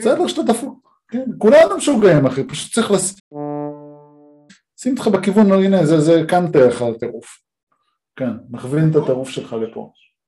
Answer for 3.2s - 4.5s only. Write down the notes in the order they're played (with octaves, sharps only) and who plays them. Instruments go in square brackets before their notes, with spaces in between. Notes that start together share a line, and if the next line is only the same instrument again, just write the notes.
[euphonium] D3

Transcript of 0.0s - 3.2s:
בסדר שאתה דפוק. כן, כולנו משוגעים, אחי. פשוט צריך